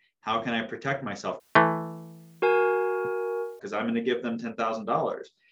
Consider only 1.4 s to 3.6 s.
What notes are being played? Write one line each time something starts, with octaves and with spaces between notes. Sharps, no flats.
E3 A3
F#4 A#4 G#5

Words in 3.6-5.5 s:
Because I'm going to give them ten thousand dollars,